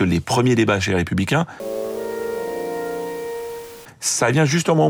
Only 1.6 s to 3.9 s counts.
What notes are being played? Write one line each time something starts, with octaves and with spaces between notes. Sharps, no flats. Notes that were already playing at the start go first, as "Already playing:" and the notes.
Already playing: A2 G3 C#5
A#4
F2 D3 F3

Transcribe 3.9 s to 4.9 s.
ça vient justement au